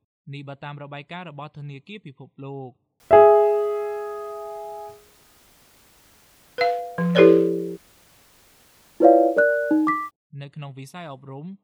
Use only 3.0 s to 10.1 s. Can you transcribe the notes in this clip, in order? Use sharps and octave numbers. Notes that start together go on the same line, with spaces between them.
G#4 E5
B4 F5
F3
E4 G4 A4 B4 C#5 D5
E4 F4 B4 C#5 D5 F5
A#4 D5 F#6
D#4
D6 B6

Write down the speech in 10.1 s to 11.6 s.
នៅក្នុងវិស័យអប់រំ